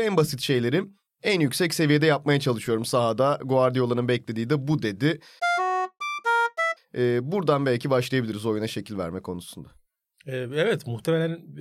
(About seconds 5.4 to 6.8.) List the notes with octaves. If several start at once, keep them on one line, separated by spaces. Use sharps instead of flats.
F5
F#4
D6
A#4
E5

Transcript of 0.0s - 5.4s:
En basit şeyleri en yüksek seviyede yapmaya çalışıyorum sahada. Guardiola'nın beklediği de bu dedi.